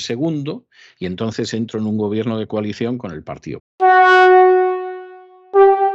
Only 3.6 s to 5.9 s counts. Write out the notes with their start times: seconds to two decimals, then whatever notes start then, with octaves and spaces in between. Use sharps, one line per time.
3.83 F#4
5.55 G4